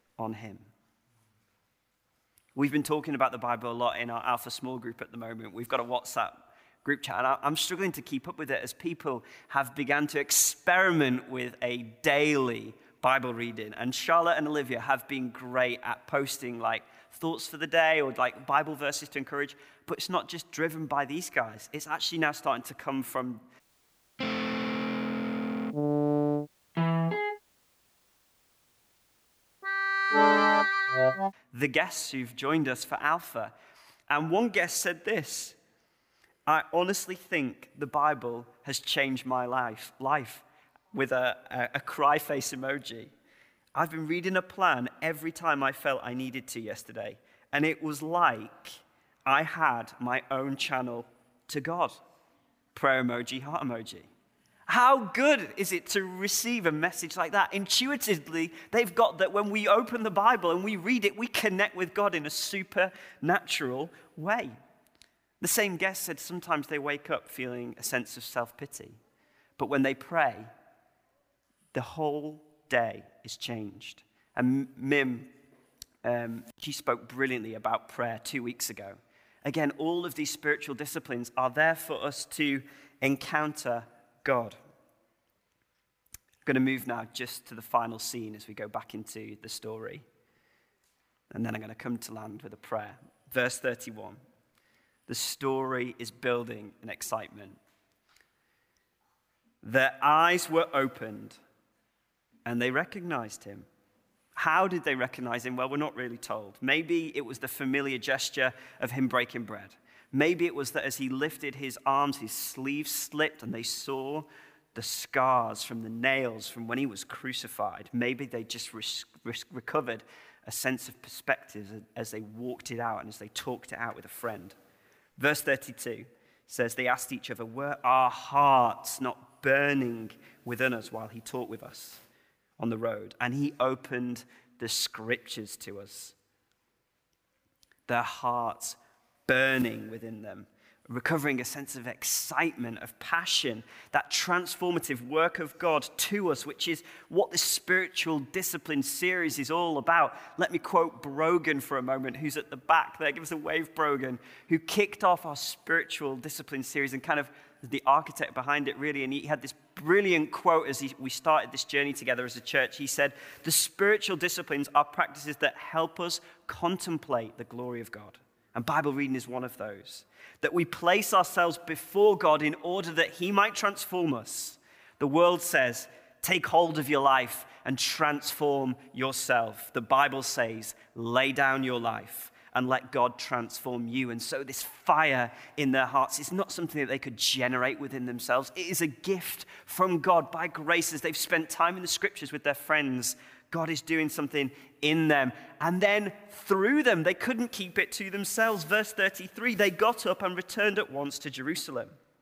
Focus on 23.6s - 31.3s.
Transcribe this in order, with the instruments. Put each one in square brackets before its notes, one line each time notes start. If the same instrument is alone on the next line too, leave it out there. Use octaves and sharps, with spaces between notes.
[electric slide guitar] A3 C4
[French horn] D3
[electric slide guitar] E3
G#4
[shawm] G4
[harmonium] G#3 D4 A4
C3
G3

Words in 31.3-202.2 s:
the guests who've joined us for Alpha. And one guest said this I honestly think the Bible has changed my life, life with a, a, a cry face emoji. I've been reading a plan every time I felt I needed to yesterday, and it was like I had my own channel to God. Prayer emoji, heart emoji. How good is it to receive a message like that? Intuitively, they've got that when we open the Bible and we read it, we connect with God in a supernatural way. The same guest said sometimes they wake up feeling a sense of self pity, but when they pray, the whole day is changed. And Mim, um, she spoke brilliantly about prayer two weeks ago. Again, all of these spiritual disciplines are there for us to encounter God. I'm going to move now just to the final scene as we go back into the story. And then I'm going to come to land with a prayer. Verse 31. The story is building in excitement. Their eyes were opened and they recognized him. How did they recognize him? Well, we're not really told. Maybe it was the familiar gesture of him breaking bread. Maybe it was that as he lifted his arms, his sleeves slipped and they saw the scars from the nails from when he was crucified. Maybe they just re- re- recovered a sense of perspective as they walked it out and as they talked it out with a friend. Verse 32 says, They asked each other, Were our hearts not burning within us while he talked with us on the road? And he opened the scriptures to us. Their hearts burning within them, recovering a sense of excitement, of passion, that transformative work of God to us, which is what this spiritual discipline series is all about. Let me quote Brogan for a moment, who's at the back there. Give us a wave, Brogan, who kicked off our spiritual discipline series and kind of the architect behind it, really. And he had this brilliant quote as he, we started this journey together as a church. He said, The spiritual disciplines are practices that help us contemplate the glory of God. And Bible reading is one of those. That we place ourselves before God in order that He might transform us. The world says, take hold of your life and transform yourself. The Bible says, lay down your life and let God transform you. And so, this fire in their hearts is not something that they could generate within themselves. It is a gift from God by grace as they've spent time in the scriptures with their friends God is doing something in them. And then through them, they couldn't keep it to themselves. Verse 33 they got up and returned at once to Jerusalem.